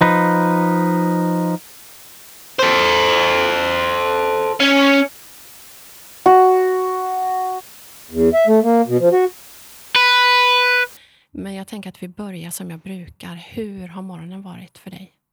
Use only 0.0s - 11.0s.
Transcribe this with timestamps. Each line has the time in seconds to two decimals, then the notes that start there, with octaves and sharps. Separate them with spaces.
0.01 F3 D#4 B4
2.59 A4 C5
4.60 C#4
6.26 F#4
8.11 E2
8.34 E5
8.47 A3
8.63 A#3
8.88 B2
8.99 F3
9.12 F#4
9.96 B4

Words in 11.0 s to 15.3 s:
Men jag tänker att vi börjar som jag brukar. Hur har morgonen varit för dig?